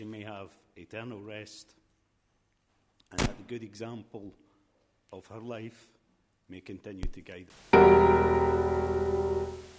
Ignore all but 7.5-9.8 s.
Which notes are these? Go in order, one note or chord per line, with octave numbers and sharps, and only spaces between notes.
E1 G3 F#4 A#4 D7